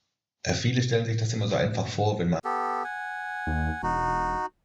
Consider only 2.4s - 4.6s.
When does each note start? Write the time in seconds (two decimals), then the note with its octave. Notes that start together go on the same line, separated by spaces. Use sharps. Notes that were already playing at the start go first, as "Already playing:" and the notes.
2.44 B3 G4 A4
2.84 F#5 G#5
3.47 D#2
3.83 E1 D#4 F#4